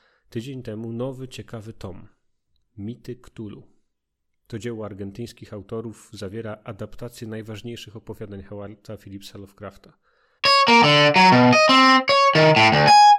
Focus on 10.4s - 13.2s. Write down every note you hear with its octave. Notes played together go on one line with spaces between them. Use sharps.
C#5
A#3
D3
F#3
B2
D#5
C4
C#5
D#3
A2
D2
G#5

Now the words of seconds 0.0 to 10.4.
tydzień temu nowy, ciekawy tom Mity Cthulhu. To dzieło argentyńskich autorów zawiera adaptację najważniejszych opowiadań Howarda Phillipsa Lovecrafta.